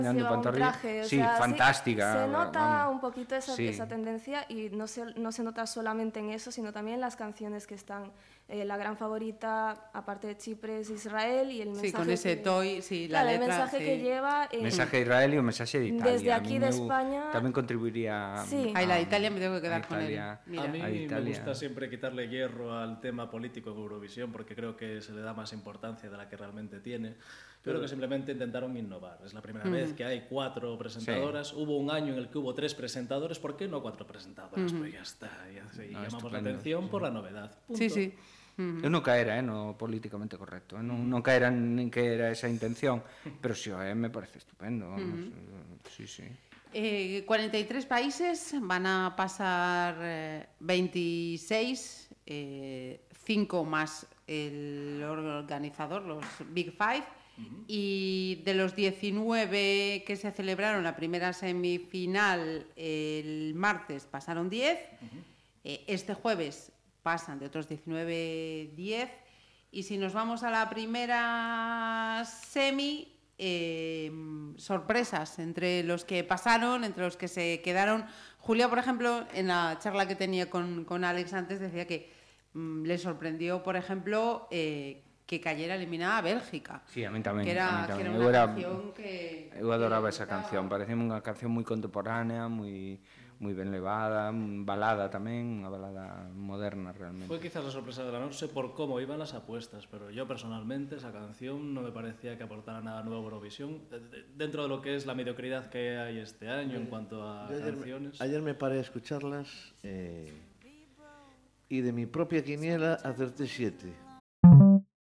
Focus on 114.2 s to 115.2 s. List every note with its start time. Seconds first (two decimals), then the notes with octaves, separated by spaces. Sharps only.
114.44 F3
114.52 C#3
114.60 G3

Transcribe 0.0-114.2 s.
un traje, sí, sea, sí, fantástica. se nota vamos. un poquito esa, Sí. esa tendencia y no se, no se nota solamente en eso, sino también en las canciones que están. Eh, la gran favorita, aparte de Chipre, es Israel y el mensaje. Sí, con ese que- toy, sí, la Claro, letra, el mensaje sí. que lleva. eh, Mensaje de Israel e o mensaje de Italia. Desde A aquí de España- Tamén contribuiría... Sí. Ay, la de Italia me tengo que quedar a con él. Mira. A mí a me gusta siempre quitarle hierro al tema político en Eurovisión porque creo que se le da más importancia de la que realmente tiene. Creo que simplemente intentaron innovar. Es la primera vez que hay cuatro presentadoras. Hubo un año en el que hubo tres presentadores. ¿Por qué no cuatro presentadoras? Pues ya está. Ya, sí, No, llamamos la atención por la novedad. Punto. Sí, sí. Eu non caera, eh, no políticamente correcto, eh, non, non caera nin que era esa intención, pero si o é, me parece estupendo, vamos, eh, sí, sí. Eh, 43 países van a pasar eh, 26, eh, 5 más el organizador, los Big Five, y de los 19 que se celebraron la primera semifinal el martes pasaron 10, eh, este jueves pasan de otros 19 10, y si nos vamos a la primera semi, eh, sorpresas entre los que pasaron, entre los que se quedaron. Julia, por ejemplo, en la charla que tenía con, con Alex antes, decía que mm, le sorprendió, por ejemplo, eh, que cayera eliminada a Bélgica. Sí, a mí también. Que era, también. Que era una era, canción que... Eu adoraba que esa canción, parecía unha canción moi contemporánea, moi moi ben levada, balada tamén, unha balada moderna realmente. Foi quizás la sorpresa de la noche por como iban as apuestas, pero yo personalmente esa canción no me parecía que aportara nada nuevo a Eurovisión, eh, dentro de lo que es la mediocridad que hay este año en eh, cuanto a yo ayer, canciones. Ayer me paré a escucharlas eh, y de mi propia quiniela acerté siete.